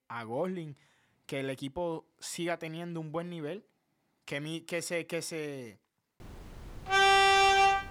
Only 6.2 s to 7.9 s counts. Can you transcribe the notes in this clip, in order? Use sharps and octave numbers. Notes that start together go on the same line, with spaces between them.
G4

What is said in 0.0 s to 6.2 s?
A Gosling. Que el equipo siga teniendo un buen nivel. Que, mi, que se, que se